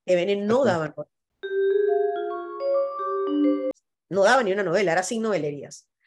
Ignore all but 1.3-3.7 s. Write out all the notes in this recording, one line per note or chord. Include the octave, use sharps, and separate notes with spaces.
G4
G#4
F5
F4
C#6
C#5
D6
G4
D4
C5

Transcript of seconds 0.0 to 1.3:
EBN no daba,